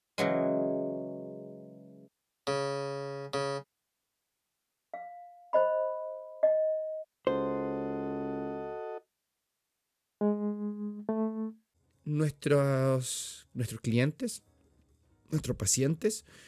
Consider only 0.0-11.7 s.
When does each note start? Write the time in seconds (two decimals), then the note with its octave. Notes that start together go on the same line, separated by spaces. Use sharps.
0.18 C#3 E3 F#3 G#3
2.47 C#3
3.34 C#3
4.94 F5
5.53 C5 D#5 B5
6.43 D#5
7.27 C#2 F#4 A4 C5 D#5
10.21 G#3
11.09 A3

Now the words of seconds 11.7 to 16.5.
nuestros, nuestros clientes, nuestros pacientes,